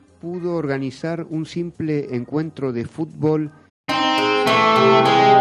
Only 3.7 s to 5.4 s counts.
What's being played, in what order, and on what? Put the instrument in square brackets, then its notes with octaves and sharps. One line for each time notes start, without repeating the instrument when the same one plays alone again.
[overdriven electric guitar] C4 [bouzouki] D#4
[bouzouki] G#3
[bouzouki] E3 [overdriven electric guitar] A3
[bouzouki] C3
[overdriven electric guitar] G#3 [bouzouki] C4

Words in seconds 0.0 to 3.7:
pudo organizar un simple encuentro de fútbol